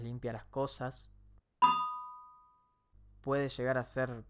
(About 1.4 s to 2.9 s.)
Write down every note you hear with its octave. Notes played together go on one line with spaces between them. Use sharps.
B5 D#6